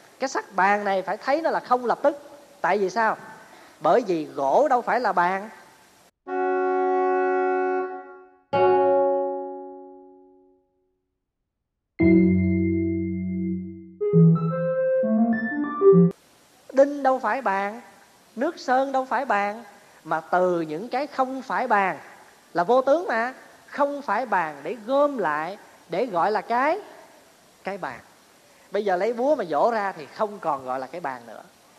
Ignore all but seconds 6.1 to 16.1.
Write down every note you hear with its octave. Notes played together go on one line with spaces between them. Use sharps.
C#4 F#4
C#4 F#4
F#2 F#3 E4 C7
G#4
E3
E6
C5
C5
A3
A#3
A6
D4
D6
G4
F3